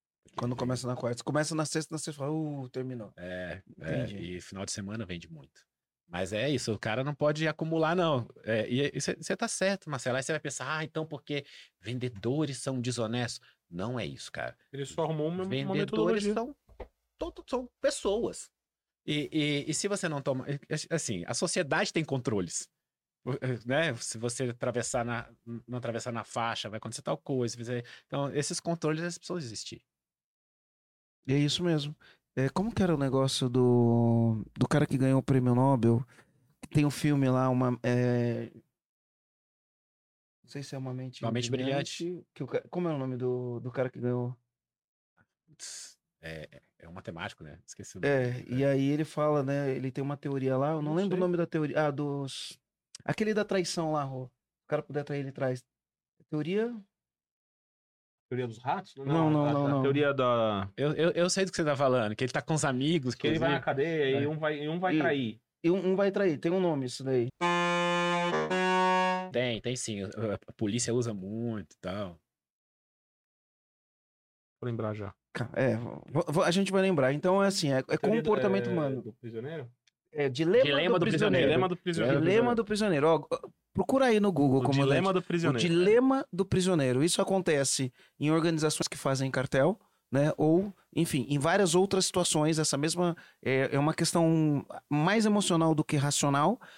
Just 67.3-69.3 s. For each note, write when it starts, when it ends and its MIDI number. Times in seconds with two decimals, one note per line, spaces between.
67.39 68.28 53
68.31 68.43 39
68.48 69.25 54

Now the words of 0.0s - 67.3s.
Porque Quando vem- começa na quarta. Começa na sexta, na sexta uh, terminou. É, é, e final de semana vende muito. Mas é isso, o cara não pode acumular, não. É, e você tá certo, Marcelo. Aí você vai pensar, ah, então porque vendedores são desonestos. Não é isso, cara. Ele só arrumou uma, uma Vendedores metodologia. são, todos são pessoas. E, e, e se você não toma. Assim, a sociedade tem controles. Né? Se você atravessar na, não atravessar na faixa, vai acontecer tal coisa. fizer- Então, esses controles eles precisam existir. E é isso mesmo. É, como que era o negócio do, do cara que ganhou o prêmio Nobel? Tem um filme lá, uma. é, Não sei se é uma mente. Uma Mente Brilhante. Que o Como é o nome do, do cara que ganhou? Putz, É, é um matemático, né? Esqueci o nome. É, e aí ele fala, né? Ele tem uma teoria lá, eu não, Não lembro sei. o nome da teoria. Ah, dos. Aquele da traição lá, Rô. O cara puder trair, ele traz. Teoria? Teoria dos ratos? Não, não, a, não, a não. teoria da. Eu, eu, eu sei do que você tá falando, que ele tá com os amigos. Que ele vai na cadeia e É. um vai, e um vai E- trair. E um, um vai trair, tem um nome isso daí.